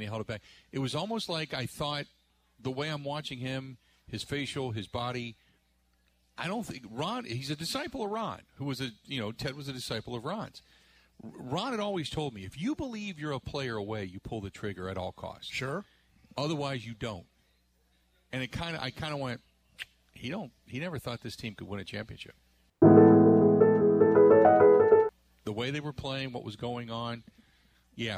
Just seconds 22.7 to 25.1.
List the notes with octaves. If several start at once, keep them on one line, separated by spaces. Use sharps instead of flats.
A2 E3 G#3 B3
A4
G#4
A4
G#4
A4
G#4
A4
G#4 B4
A4 C#5
D#5 F#5
G#4 B4
A4
A4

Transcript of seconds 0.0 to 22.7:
he held it back. It was almost like I thought the way I'm watching him, his facial, his body. I don't think Ron. He's a disciple of Ron, who was a you know Ted was a disciple of Ron's. Ron had always told me if you believe you're a player away, you pull the trigger at all costs. Sure. Otherwise, you don't. And it kind of, I kind of went, he don't, he never thought this team could win a championship.